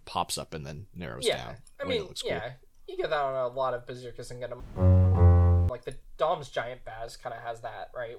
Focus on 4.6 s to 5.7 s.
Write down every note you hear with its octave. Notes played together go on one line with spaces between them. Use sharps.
F#2
F2